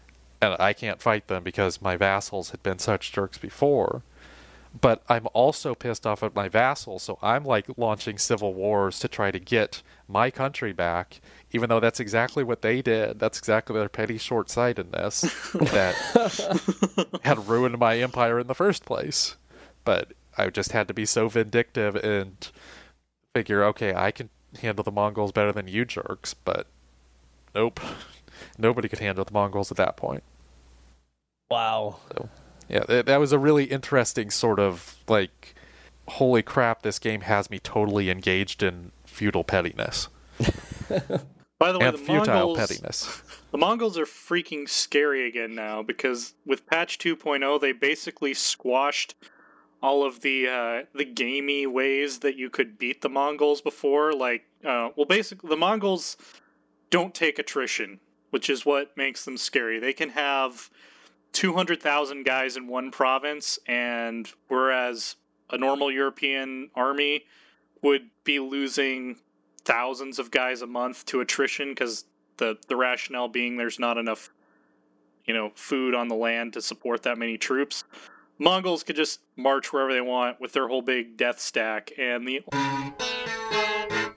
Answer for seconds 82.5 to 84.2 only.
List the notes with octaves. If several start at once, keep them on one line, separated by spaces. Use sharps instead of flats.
C3
A3 B3
A3
G#3 A3 G#4
G#2 A3